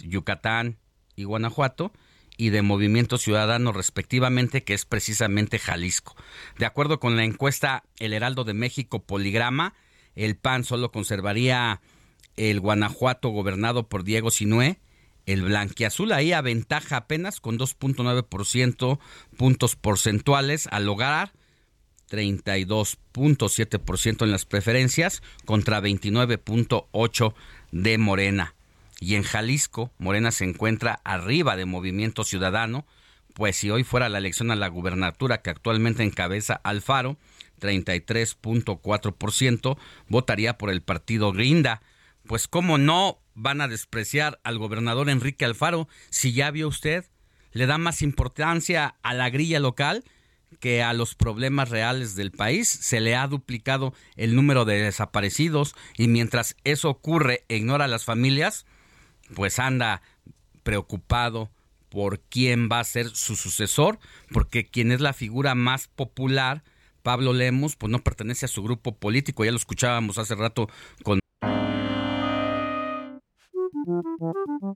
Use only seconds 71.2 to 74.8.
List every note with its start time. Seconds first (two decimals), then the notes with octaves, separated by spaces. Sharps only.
71.42 B1 G#2 C4 D4
72.21 D#5
73.54 F#4
73.74 D4
73.86 F3
74.04 E4
74.20 E3
74.34 G4
74.47 D4
74.61 G3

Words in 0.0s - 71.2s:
Yucatán y Guanajuato, y de Movimiento Ciudadano respectivamente, que es precisamente Jalisco. De acuerdo con la encuesta El Heraldo de México Poligrama, el PAN solo conservaría el Guanajuato gobernado por Diego Sinué, el blanquiazul ahí aventaja apenas con 2.9% puntos porcentuales al lograr 32.7% en las preferencias contra 29.8% de Morena. Y en Jalisco, Morena se encuentra arriba de Movimiento Ciudadano, pues si hoy fuera la elección a la gubernatura que actualmente encabeza Alfaro, 33.4%, votaría por el partido Grinda. Pues cómo no van a despreciar al gobernador Enrique Alfaro si ya vio usted, le da más importancia a la grilla local que a los problemas reales del país. Se le ha duplicado el número de desaparecidos y mientras eso ocurre e ignora a las familias, pues anda preocupado por quién va a ser su sucesor, porque quien es la figura más popular, Pablo Lemos, pues no pertenece a su grupo político, ya lo escuchábamos hace rato con